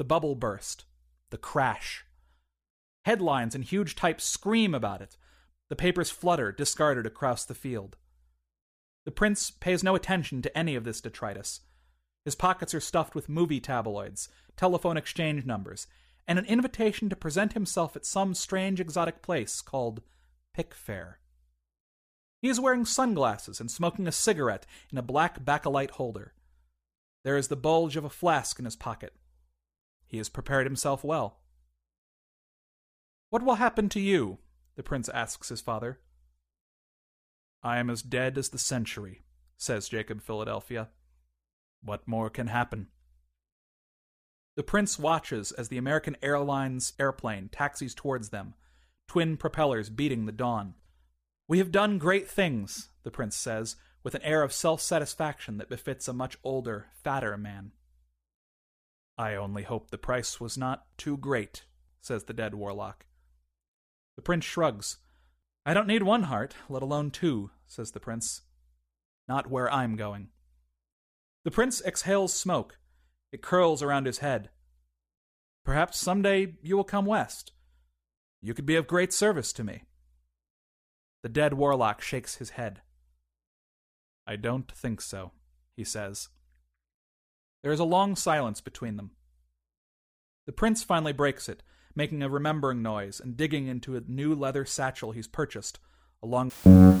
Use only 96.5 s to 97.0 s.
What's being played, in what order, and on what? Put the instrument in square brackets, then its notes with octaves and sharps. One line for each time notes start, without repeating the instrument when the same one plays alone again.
[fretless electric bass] F#2